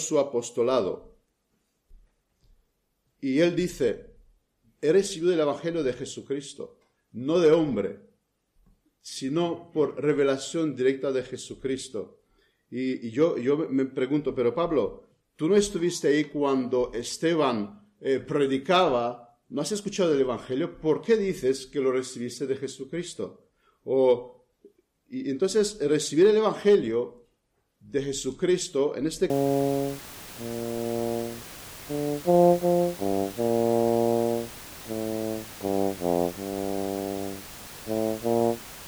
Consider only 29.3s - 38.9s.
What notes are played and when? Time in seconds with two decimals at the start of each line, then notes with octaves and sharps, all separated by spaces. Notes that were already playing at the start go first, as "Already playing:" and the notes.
Already playing: C#3
30.38 A#2
31.89 D3
32.26 F3
32.63 F3
33.00 G2
33.38 A#2
34.88 A2
35.63 G2
35.99 F2
36.37 G2
37.87 A2
38.24 A#2